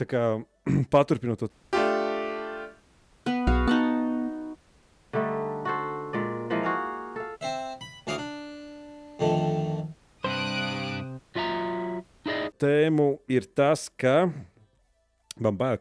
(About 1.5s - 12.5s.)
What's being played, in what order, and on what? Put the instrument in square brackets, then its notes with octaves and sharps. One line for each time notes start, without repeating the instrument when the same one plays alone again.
[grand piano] A3 D4 F4 G4
[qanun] B3 B4
[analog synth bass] B1 [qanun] F#4 G#4 F5
[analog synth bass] B3 [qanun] D#4 F#5 A5
[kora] D3 G3 A3 D#4
F#4 A4 C5
A#2 G#3 D5
E3 F3 G#3 A#3
F#4 G#4 F5
A4 F5
[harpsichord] C4 C5 E5
B5
D2 E3 C#5 F5 D6 D#6
D4
F2 D3 D#3 A3
[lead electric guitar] G2 [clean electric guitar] C3 C5 [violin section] D#6 F#6 D7
[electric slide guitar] F#3 F4 E5 G#5 A#5
D#4 E4 G#4 D5 D#5